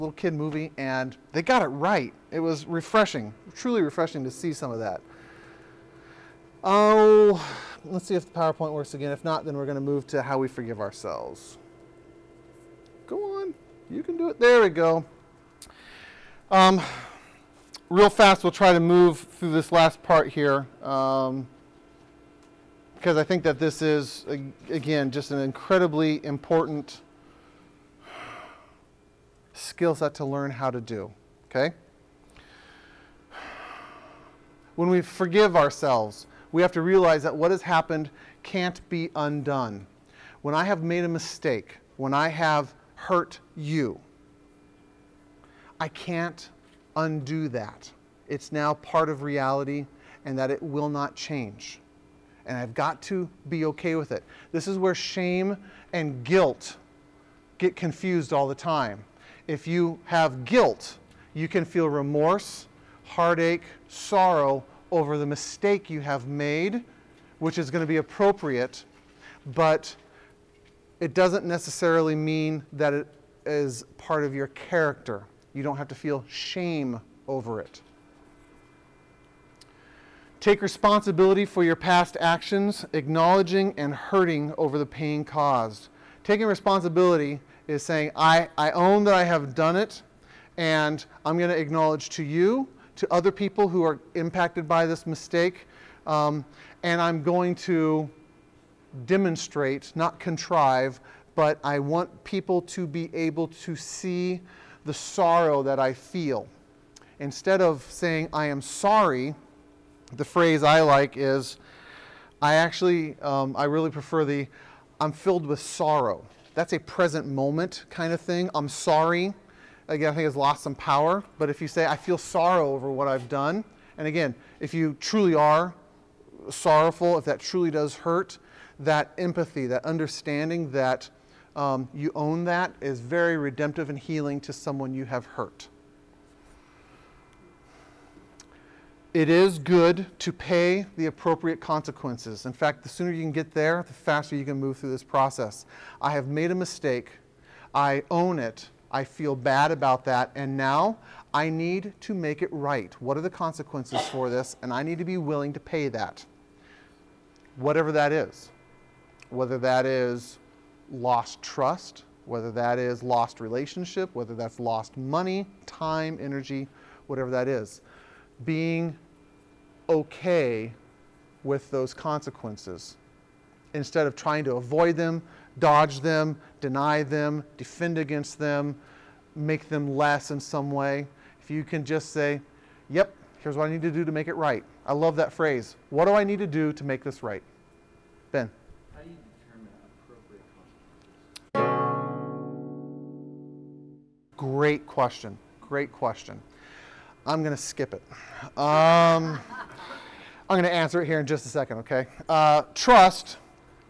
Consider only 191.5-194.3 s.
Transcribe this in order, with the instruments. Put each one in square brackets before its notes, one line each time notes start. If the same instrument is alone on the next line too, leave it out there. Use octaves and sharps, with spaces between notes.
[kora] B2 D3 F#3 C#4